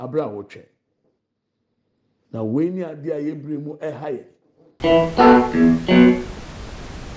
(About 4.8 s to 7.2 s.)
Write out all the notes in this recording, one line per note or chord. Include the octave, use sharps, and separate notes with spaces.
E3
B3 F#4 A4
E2
B2 F#3